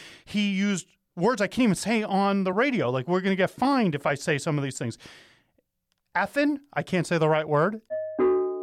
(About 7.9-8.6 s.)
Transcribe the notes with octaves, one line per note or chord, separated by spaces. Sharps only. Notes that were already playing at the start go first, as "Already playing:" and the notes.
Already playing: D#5
D4 F#4 A4